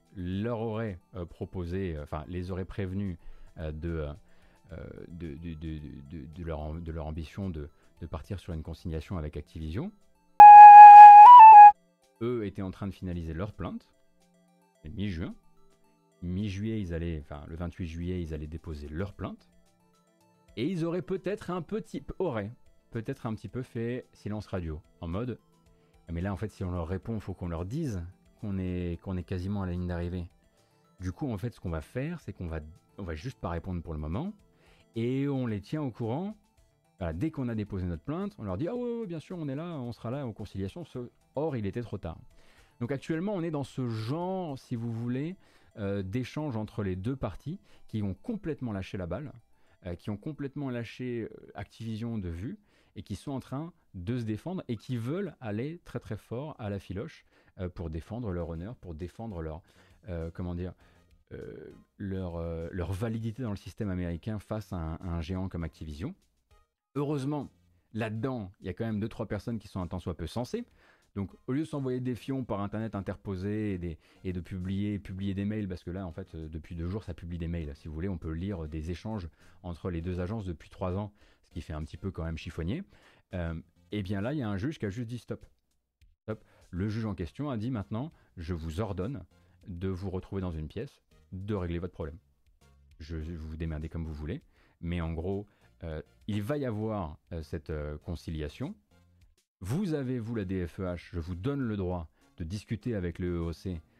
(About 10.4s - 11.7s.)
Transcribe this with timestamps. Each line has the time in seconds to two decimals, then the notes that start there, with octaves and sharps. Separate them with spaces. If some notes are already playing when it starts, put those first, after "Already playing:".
Already playing: G#5
11.26 B5
11.39 A5
11.53 G#5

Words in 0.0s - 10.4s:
leur aurait proposé, enfin, les aurait prévenus de, de, leur, de leur ambition de de partir sur une consignation avec Activision.